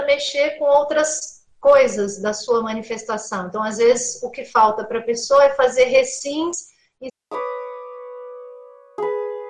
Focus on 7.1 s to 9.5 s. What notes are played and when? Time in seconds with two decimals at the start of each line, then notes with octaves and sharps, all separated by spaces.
7.31 B4 C#5 D6 D#6
8.98 G#4 B4